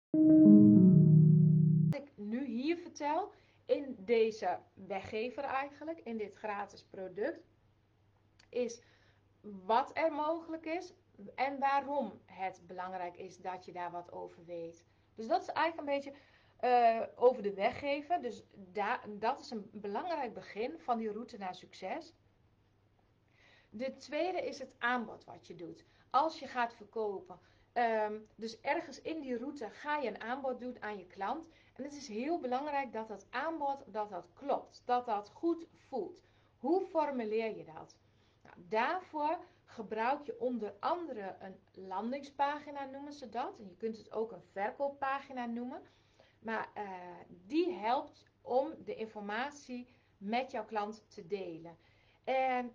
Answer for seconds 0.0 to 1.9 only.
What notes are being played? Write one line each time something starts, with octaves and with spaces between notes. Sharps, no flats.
D#4
D#4
G#3
A#2
F#3
D#3